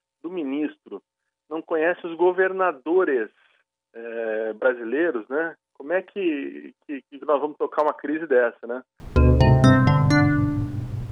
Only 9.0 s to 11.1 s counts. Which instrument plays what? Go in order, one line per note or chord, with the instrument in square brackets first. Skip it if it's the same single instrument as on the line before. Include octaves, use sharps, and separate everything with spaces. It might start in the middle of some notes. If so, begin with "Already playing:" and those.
[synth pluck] D2 [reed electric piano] B2
[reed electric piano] G#2 [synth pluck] C3
[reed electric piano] G2 [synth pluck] C4
[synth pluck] D3
D4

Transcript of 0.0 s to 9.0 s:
do ministro não conhece os governadores é, brasileiros, né? Como é que, que, que, nós vamos tocar uma crise dessa, né?